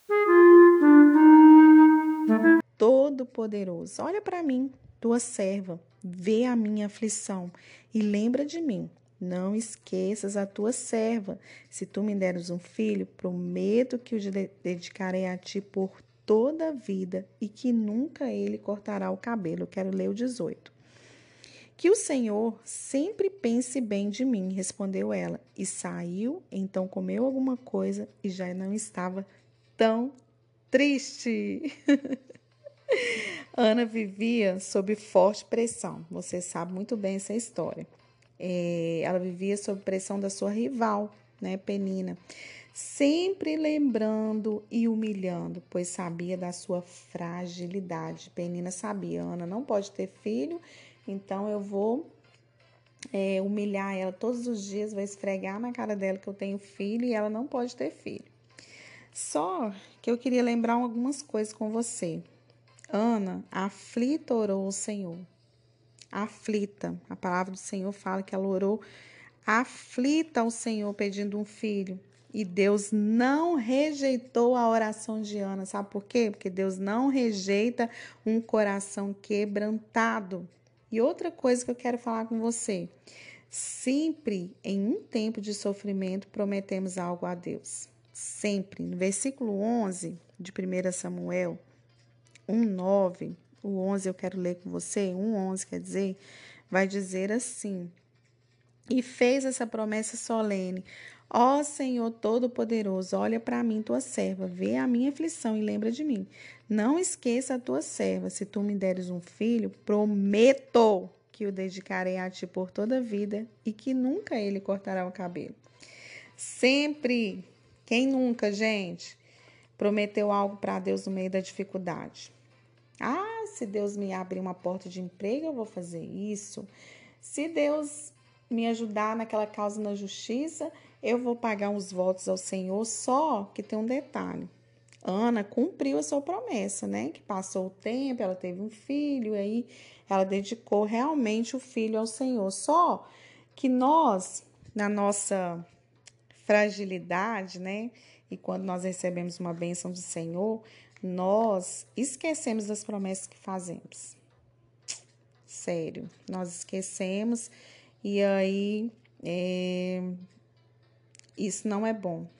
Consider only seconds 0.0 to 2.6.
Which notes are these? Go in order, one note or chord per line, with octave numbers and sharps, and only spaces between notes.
G#4
F4
D4
D#4
A3
E4